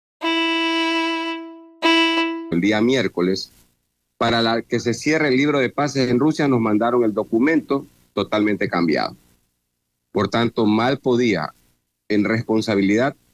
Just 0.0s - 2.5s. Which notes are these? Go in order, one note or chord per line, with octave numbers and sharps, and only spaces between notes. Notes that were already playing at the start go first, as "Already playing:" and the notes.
E4
E4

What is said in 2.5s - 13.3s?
el día miércoles, para la que se cierre el libro de pases en Rusia, nos mandaron el documento totalmente cambiado. Por tanto, mal podía, en responsabilidad